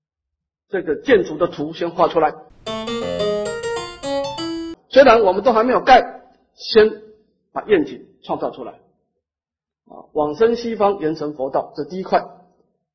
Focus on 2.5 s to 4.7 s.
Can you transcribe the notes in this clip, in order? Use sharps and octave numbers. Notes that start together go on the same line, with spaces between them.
A3
A#3
F2
G#3
A#4
A#4
F4
C#4
A5
E4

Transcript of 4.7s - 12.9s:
虽然我们都还没有盖，先把愿景创造出来。啊，往生西方，圆成佛道，这第一块。